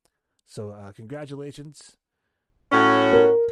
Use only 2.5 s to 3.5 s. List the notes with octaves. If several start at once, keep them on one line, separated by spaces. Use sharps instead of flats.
A2 C#4 F#4
A#4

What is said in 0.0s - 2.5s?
So, uh, congratulations